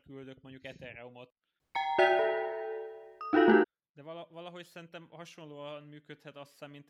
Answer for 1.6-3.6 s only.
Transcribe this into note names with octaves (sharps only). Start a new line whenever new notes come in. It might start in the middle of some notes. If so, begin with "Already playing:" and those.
G5 A#5 C#7
F#4 D5 E5 G5 B6
A4
D#6
D#4 F4 F#4 A4 F5
A3 F#4 G4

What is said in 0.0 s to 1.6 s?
küldök mondjuk Ethereumot,